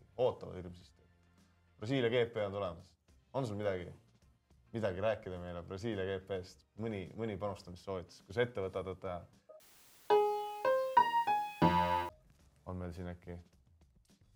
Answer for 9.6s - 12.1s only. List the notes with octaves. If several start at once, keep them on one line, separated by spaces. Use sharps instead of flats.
G#4
C5
A#5
G#5
F2